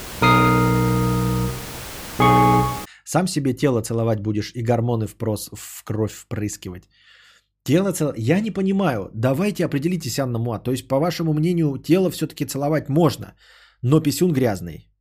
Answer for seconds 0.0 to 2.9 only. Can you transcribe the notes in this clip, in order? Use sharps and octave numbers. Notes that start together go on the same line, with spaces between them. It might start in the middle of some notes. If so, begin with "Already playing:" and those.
B1 A#4 D#6 C7
B1 G#4 C#6